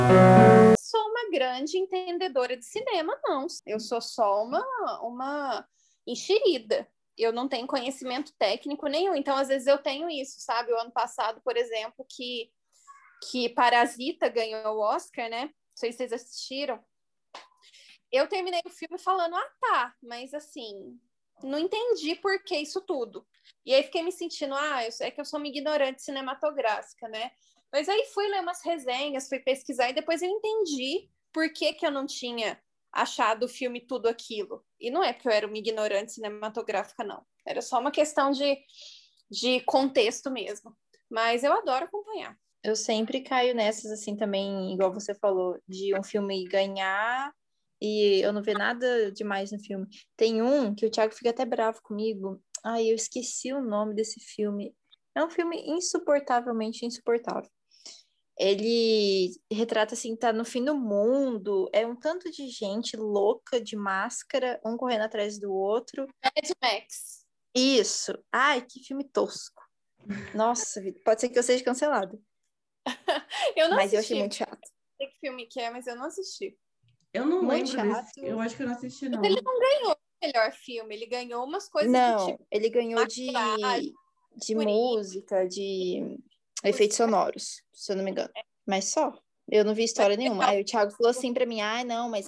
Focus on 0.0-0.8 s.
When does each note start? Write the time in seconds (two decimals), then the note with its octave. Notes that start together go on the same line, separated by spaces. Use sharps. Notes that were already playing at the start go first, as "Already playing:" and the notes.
Already playing: B2
0.09 F#3
0.37 A3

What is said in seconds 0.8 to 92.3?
sou uma grande entendedora de cinema, não. Eu sou só uma, uma enxerida. Eu não tenho conhecimento técnico nenhum. Então, às vezes, eu tenho isso, sabe? O ano passado, por exemplo, que que Parasita ganhou o Oscar, né? Não sei se vocês assistiram. Eu terminei o filme falando, ah, tá, mas assim, não entendi por que isso tudo. E aí fiquei me sentindo, ah, é que eu sou uma ignorante cinematográfica, né? Mas aí fui ler umas resenhas, fui pesquisar e depois eu entendi por que, que eu não tinha achar do filme tudo aquilo. E não é porque eu era uma ignorante cinematográfica, não. Era só uma questão de, de contexto mesmo. Mas eu adoro acompanhar. Eu sempre caio nessas, assim, também, igual você falou, de um filme ganhar e eu não ver nada demais no filme. Tem um que o Thiago fica até bravo comigo. Ai, eu esqueci o nome desse filme. É um filme insuportavelmente insuportável. Ele retrata assim, tá no fim do mundo, é um tanto de gente louca de máscara, um correndo atrás do outro. Mad Max. Isso. Ai, que filme tosco. Nossa, pode ser que eu seja cancelado. eu não mas assisti. eu achei muito chato. Não sei que filme que é, mas eu não assisti. Eu não muito lembro chato. desse. Eu acho que eu não assisti, não. Ele não ganhou o melhor filme, ele ganhou umas coisas Não, tipo, ele ganhou de, de música, de efeitos sonoros, se eu não me engano. Mas só. Eu não vi história nenhuma. Aí o Thiago falou assim pra mim, ah, não, mas